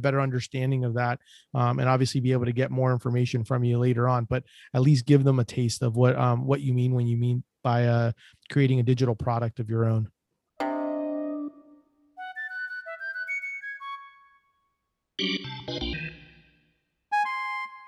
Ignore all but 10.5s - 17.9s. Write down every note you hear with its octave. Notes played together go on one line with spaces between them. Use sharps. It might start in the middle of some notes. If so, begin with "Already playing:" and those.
C3 D4 D#5
F#5
A6
F#6
F#6
E5
G6
F#6
C#7
C#7
G#6
C#6
F#3 G3 C#4 D4 F#4 G4
C3 A5
C3 D4 F4 B4 D#5 G#5
B1 A#3 D4 F4 G5
D#3 E3
G#5
C6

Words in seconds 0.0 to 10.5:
better understanding of that, um, and obviously be able to get more information from you later on. But at least give them a taste of what um, what you mean when you mean by uh, creating a digital product of your own.